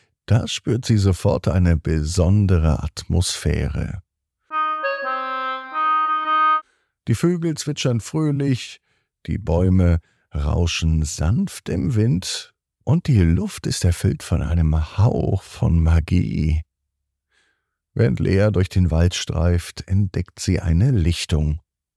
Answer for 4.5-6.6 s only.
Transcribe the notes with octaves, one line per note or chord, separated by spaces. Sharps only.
D#4
C#5
C4
D#4
D#4
D#4